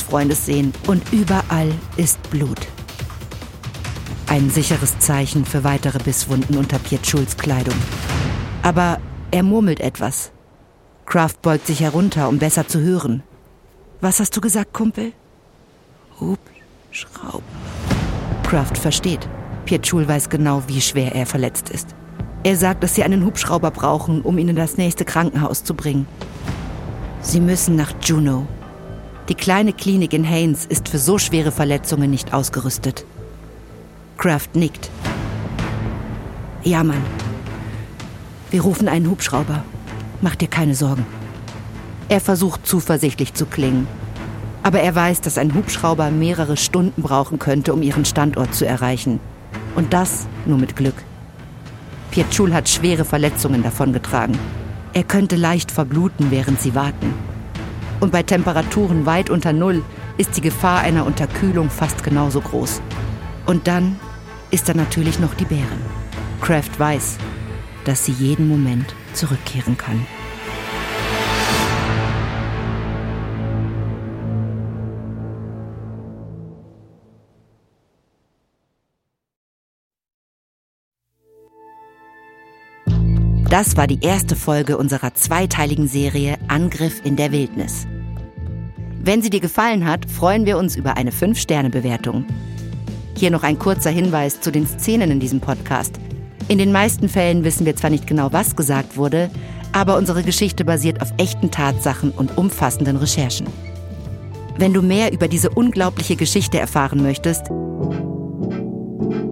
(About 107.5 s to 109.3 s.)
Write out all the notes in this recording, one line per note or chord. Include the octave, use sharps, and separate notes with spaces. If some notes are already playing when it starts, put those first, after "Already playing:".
Already playing: E2 E3 B3 F#4
F#2 C#3 E3
B1 A2 F#3
C#2 C#3 F#3 A3 E4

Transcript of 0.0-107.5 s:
Freundes sehen und überall ist Blut. Ein sicheres Zeichen für weitere Bisswunden unter Pietschuls Kleidung. Aber er murmelt etwas. Kraft beugt sich herunter, um besser zu hören. Was hast du gesagt, Kumpel? Hubschrauber. Kraft versteht. Pietschul weiß genau, wie schwer er verletzt ist. Er sagt, dass sie einen Hubschrauber brauchen, um ihn in das nächste Krankenhaus zu bringen. Sie müssen nach Juneau. Die kleine Klinik in Haynes ist für so schwere Verletzungen nicht ausgerüstet. Kraft nickt. Ja, Mann. Wir rufen einen Hubschrauber. Mach dir keine Sorgen. Er versucht zuversichtlich zu klingen. Aber er weiß, dass ein Hubschrauber mehrere Stunden brauchen könnte, um ihren Standort zu erreichen. Und das nur mit Glück. Pietschul hat schwere Verletzungen davongetragen. Er könnte leicht verbluten, während sie warten. Und bei Temperaturen weit unter Null ist die Gefahr einer Unterkühlung fast genauso groß. Und dann ist da natürlich noch die Bären. Kraft weiß, dass sie jeden Moment zurückkehren kann. Das war die erste Folge unserer zweiteiligen Serie Angriff in der Wildnis. Wenn sie dir gefallen hat, freuen wir uns über eine 5-Sterne-Bewertung. Hier noch ein kurzer Hinweis zu den Szenen in diesem Podcast. In den meisten Fällen wissen wir zwar nicht genau, was gesagt wurde, aber unsere Geschichte basiert auf echten Tatsachen und umfassenden Recherchen. Wenn du mehr über diese unglaubliche Geschichte erfahren möchtest,